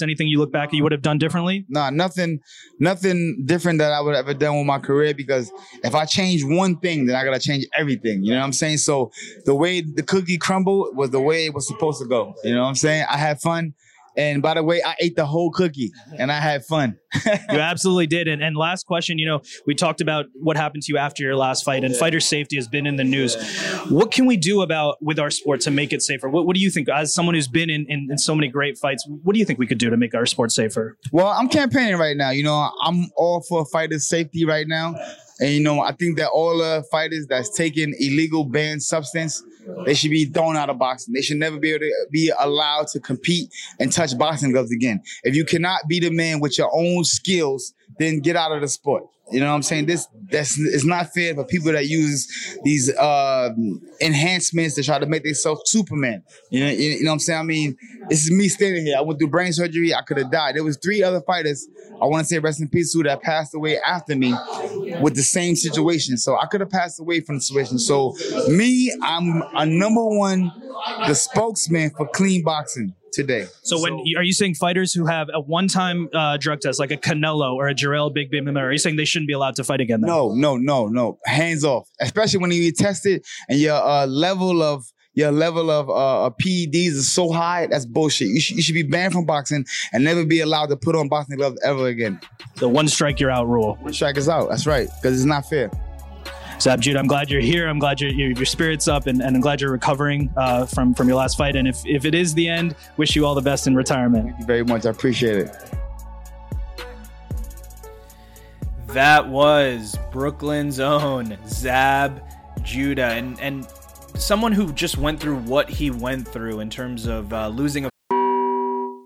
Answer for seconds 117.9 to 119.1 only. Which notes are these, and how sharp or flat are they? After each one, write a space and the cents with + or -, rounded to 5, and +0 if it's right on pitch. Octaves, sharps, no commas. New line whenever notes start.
B3 +15 G4 -20 B5 -40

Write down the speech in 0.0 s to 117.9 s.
Anything you look back you would have done differently? Nah, nothing, nothing different that I would have ever done with my career. Because if I change one thing, then I gotta change everything. You know what I'm saying? So the way the cookie crumbled was the way it was supposed to go. You know what I'm saying? I had fun. And by the way, I ate the whole cookie and I had fun. you absolutely did. And, and last question, you know, we talked about what happened to you after your last fight, and yeah. fighter safety has been in the news. What can we do about with our sport to make it safer? What, what do you think, as someone who's been in, in, in so many great fights, what do you think we could do to make our sport safer? Well, I'm campaigning right now. You know, I'm all for fighter safety right now. And you know, I think that all the fighters that's taking illegal banned substance, they should be thrown out of boxing. They should never be able to be allowed to compete and touch boxing gloves again. If you cannot be the man with your own skills, then get out of the sport. You know what I'm saying? This that's it's not fair for people that use these uh, enhancements to try to make themselves Superman. You know, you, know what I'm saying? I mean, this is me standing here. I went through brain surgery. I could have died. There was three other fighters. I want to say rest in peace who that passed away after me with the same situation. So I could have passed away from the situation. So me, I'm a number one, the spokesman for clean boxing today. So, when are you saying fighters who have a one-time uh, drug test, like a Canelo or a Jarrell Big Baby Miller, are you saying they shouldn't be allowed to fight again? Then? No, no, no, no. Hands off. Especially when you get tested and your uh, level of your level of uh, PEDs is so high, that's bullshit. You, sh- you should be banned from boxing and never be allowed to put on boxing gloves ever again. The one strike you're out rule. One strike is out. That's right, because it's not fair. Zab Judah, I'm glad you're here. I'm glad your your spirit's up, and, and I'm glad you're recovering uh, from from your last fight. And if if it is the end, wish you all the best in retirement. Thank you very much. I appreciate it. That was Brooklyn's own Zab Judah. And, and someone who just went through what he went through in terms of uh, losing a